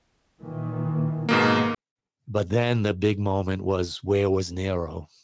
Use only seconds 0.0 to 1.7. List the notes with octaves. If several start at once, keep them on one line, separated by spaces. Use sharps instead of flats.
A#2 D#3 E3
G#2 B2 A#3 B3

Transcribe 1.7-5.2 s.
But then the big moment was where was Nero?